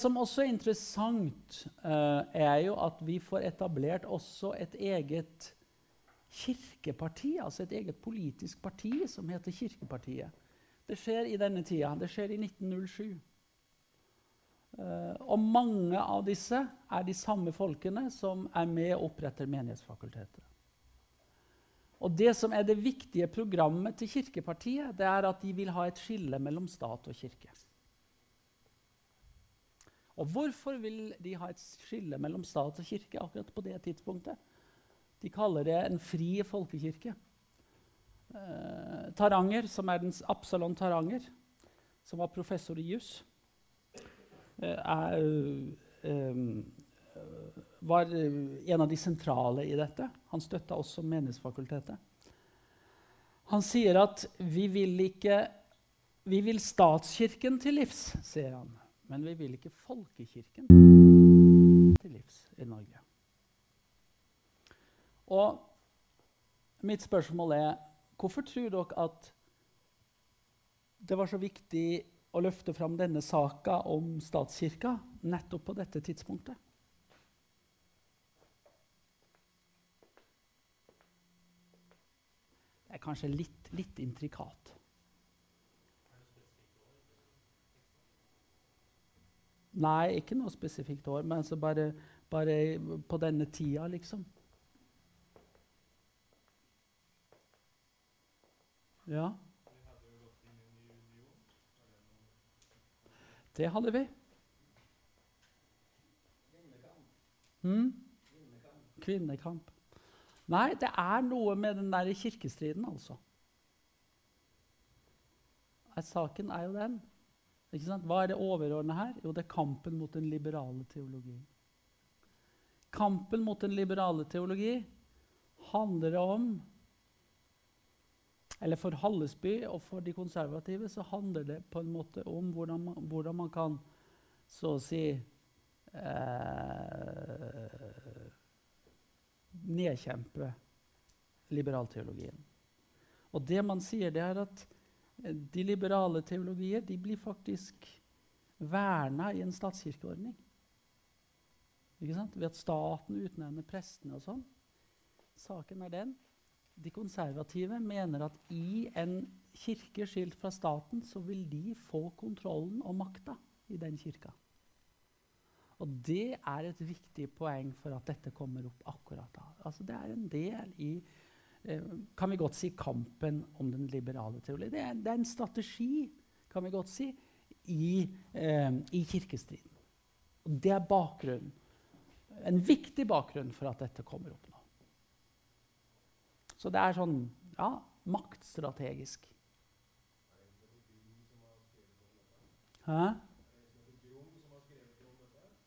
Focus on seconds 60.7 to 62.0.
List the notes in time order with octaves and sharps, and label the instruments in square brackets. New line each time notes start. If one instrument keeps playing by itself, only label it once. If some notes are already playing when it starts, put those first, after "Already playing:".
Already playing: [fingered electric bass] F2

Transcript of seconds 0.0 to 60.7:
som også er interessant, uh, er jo at vi får etablert også et eget kirkeparti, altså et eget politisk parti som heter Kirkepartiet. Det skjer i denne tida. Det skjer i 1907. Eh, og mange av disse er de samme folkene som er med og oppretter Menighetsfakultetet. Og Det som er det viktige programmet til Kirkepartiet, det er at de vil ha et skille mellom stat og kirke. Og hvorfor vil de ha et skille mellom stat og kirke akkurat på det tidspunktet? De kaller det en fri folkekirke. Eh, Taranger, som er den Absalon Taranger, som var professor i juss, eh, eh, var en av de sentrale i dette. Han støtta også Menighetsfakultetet. Han sier at vi vil ikke Vi vil statskirken til livs, sier han. Men vi vil ikke folkekirken